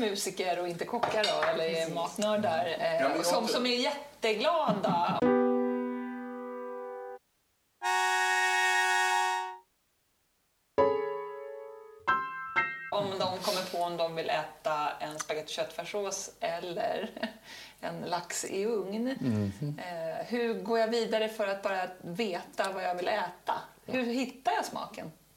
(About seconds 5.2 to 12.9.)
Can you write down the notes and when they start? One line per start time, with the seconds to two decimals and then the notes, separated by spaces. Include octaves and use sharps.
5.22 B3 G4
7.84 F#4 G#5 A#5
10.78 G#4 A4 C#5 B5
12.08 C6 E6 G6
12.56 E6 G6 A#6 C7 E7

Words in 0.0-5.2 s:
musiker och inte kockar då, eller är matnördar, eh, jag som, som är jätteglada